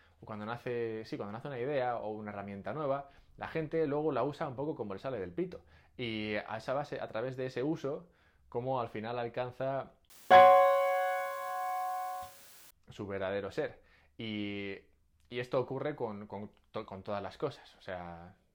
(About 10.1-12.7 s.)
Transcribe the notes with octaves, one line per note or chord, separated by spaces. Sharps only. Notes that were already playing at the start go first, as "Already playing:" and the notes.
C#5 F#5 C6 G#6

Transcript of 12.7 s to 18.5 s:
su verdadero ser. Y, esto ocurre con, con, con, todas las cosas. O sea,